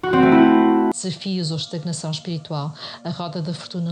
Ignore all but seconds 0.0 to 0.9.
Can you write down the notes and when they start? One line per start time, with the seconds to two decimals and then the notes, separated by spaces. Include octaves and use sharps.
0.03 F#4
0.13 C4
0.22 A3
0.32 E4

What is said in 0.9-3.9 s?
desafios ou estagnação espiritual, a roda da fortuna